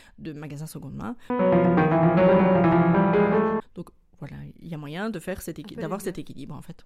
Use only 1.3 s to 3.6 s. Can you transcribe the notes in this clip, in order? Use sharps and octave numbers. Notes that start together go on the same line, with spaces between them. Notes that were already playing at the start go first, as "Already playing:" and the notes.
Already playing: B3
F#3
F3
F3
D#3
E3
F3
F#3
G3
F#3
F3
E3
F3
G3
G#3
A3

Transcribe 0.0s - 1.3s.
de magasins seconde main.